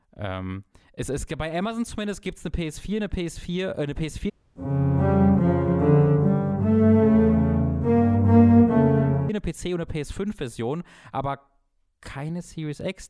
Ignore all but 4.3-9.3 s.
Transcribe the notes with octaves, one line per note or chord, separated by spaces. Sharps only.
F2 C#3
G3
F2 C#3 F3
D3
G2 G3
A3
C#3
E2
G2 A#3
A#3
F2 C#3 A3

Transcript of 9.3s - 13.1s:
eine PC und eine PS5-Version, aber keine Series X.